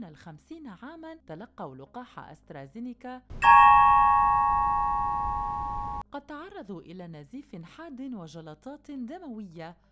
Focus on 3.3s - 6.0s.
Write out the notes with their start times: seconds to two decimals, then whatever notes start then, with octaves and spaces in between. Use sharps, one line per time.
3.42 G#5 A#5 C#6 G#6 A#6 E7